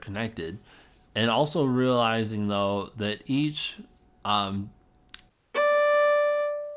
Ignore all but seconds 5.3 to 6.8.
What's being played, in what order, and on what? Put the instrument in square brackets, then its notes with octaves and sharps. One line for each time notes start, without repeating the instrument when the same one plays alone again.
[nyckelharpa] D5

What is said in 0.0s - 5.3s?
connected. And also realizing though that each um,